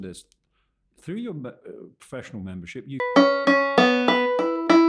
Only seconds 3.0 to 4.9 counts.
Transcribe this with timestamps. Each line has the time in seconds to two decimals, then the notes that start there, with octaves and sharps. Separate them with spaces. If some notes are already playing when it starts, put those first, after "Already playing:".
Already playing: B4
3.16 C#4
3.47 C#4
3.78 B3
4.08 B4
4.39 E4
4.70 E4